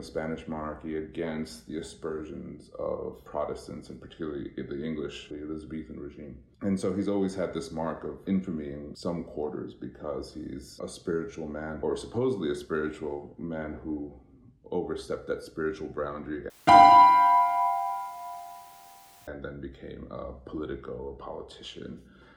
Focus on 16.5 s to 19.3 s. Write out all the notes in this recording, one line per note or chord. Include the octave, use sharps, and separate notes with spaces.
F5 G5 B5